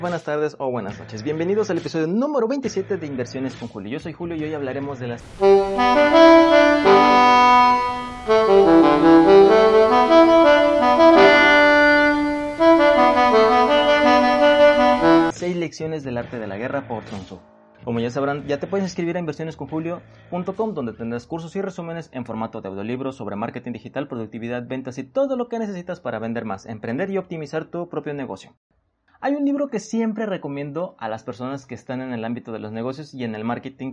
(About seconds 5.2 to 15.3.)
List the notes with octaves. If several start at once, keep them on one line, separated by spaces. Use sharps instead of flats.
G3
B3
D4
E4
D4
D3 G3 B3
A3
G3
E3
D3
E3
G3
A3
A3
B3
E4
E4
D4
B3
E4
E4
G3 B3 D4
E4
D4
B3
B3
A3
B3
D4
D4
B3
B3
D4
D4
B3
E3